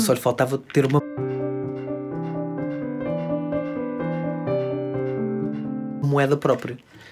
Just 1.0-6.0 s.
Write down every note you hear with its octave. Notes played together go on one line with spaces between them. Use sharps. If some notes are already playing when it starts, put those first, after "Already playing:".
Already playing: D4 C5
C3
D4
C3
D4
E3
D4
D3 C5
B3
C5
E3 D5
D4
D4 C5
B3 B4
E3 C5
D4
C3 D5
D4
C3 C5
A3
D3
C4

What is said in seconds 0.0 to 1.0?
Hum. Só lhe faltava ter uma